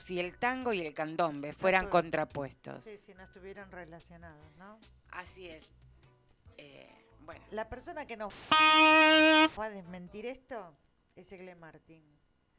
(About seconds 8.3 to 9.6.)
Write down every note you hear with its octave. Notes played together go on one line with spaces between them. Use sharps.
D#4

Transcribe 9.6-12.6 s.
va a desmentir esto es Egle Martín,